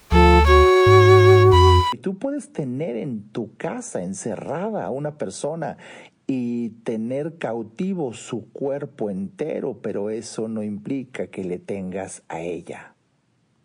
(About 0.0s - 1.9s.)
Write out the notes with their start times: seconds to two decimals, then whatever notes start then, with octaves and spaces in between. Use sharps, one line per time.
0.12 D2 F3 A4
0.47 F#4 C#5
0.86 G#2
1.53 F2 B5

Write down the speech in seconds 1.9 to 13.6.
y tú puedes tener en tu casa encerrada a una persona y tener cautivo su cuerpo entero, pero eso no implica que le tengas a ella